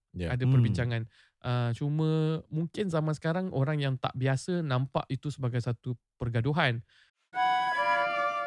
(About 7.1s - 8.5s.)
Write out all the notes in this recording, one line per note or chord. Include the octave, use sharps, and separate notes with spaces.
F#5 B5 G#6
D5 F5
D6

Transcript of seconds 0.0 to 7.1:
Ya. Ada Hmm. perbincangan. Uh, cuma mungkin zaman sekarang orang yang tak biasa nampak itu sebagai satu pergaduhan.